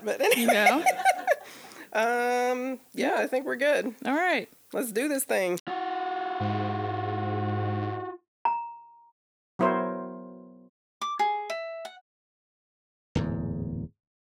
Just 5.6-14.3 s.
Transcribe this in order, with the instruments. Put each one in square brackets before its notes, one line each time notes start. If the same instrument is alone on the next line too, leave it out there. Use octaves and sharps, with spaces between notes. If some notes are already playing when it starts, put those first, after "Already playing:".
[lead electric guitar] F4 F#4
[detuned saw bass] G#2
[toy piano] A#5
[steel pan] F#3 B3 E4 A#4 C5 C#5
[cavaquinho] D6
G#4
E5
F#5
[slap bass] D1 E2 G#2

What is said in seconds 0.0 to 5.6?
But anyway, you know. Um, yeah, I think we're good. All right. Let's do this thing.